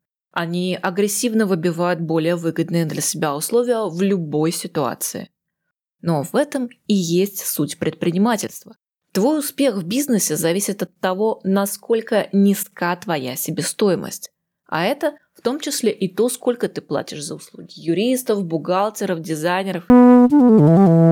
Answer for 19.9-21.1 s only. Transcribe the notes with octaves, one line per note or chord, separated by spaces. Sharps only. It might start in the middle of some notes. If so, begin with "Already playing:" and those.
Already playing: B3
D4
B3
A3
D3
E3
G3
E3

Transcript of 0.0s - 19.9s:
Они агрессивно выбивают более выгодные для себя условия в любой ситуации– но в этом и есть суть предпринимательства. Твой успех в бизнесе зависит от того, насколько низка твоя себестоимость. А это в том числе и то, сколько ты платишь за услуги юристов, бухгалтеров, дизайнеров